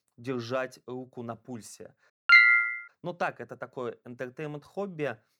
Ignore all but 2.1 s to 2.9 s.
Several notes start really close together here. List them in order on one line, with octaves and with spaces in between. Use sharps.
F6 C7 B6